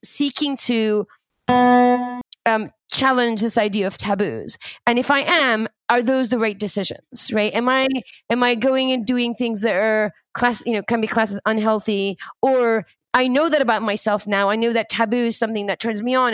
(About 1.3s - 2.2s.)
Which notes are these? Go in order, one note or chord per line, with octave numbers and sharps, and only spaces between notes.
B3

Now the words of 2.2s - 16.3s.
um, challenge this idea of taboos? And if I am, are those the right decisions? Right? Am I am I going and doing things that are class, you know, can be classed as unhealthy, or I know that about myself now. I know that taboo is something that turns me on.